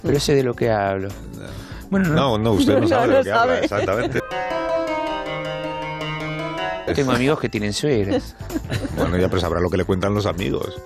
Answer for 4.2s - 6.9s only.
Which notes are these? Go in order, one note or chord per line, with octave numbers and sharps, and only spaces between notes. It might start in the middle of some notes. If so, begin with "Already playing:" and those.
Already playing: C5 D#5
F#3
E4
E4
D#4
G3
D#3
D#3
D#4
D#3
D#3
D#3
E4
F#3